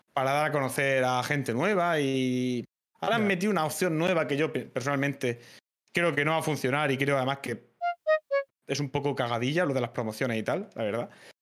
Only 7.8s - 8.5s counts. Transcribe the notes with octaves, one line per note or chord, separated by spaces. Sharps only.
F5
D#5
C#5